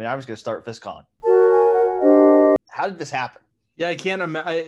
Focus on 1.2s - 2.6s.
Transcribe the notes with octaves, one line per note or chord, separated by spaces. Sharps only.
F#4 A#4 C#5 A5
G#5
F#5
D4 G4 C5 D#5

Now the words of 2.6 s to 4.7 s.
How did this happen? Yeah, I can't imagine.